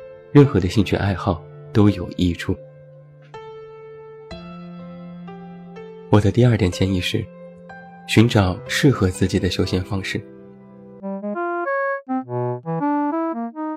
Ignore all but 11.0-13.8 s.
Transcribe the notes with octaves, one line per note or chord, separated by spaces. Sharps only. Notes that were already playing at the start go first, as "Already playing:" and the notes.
G3
G#3
F4
C#5
C4
B2
E3
D4
E4
A#3
D#4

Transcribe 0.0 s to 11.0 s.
任何的兴趣爱好都有益处。我的第二点建议是。寻找适合自己的休闲方式，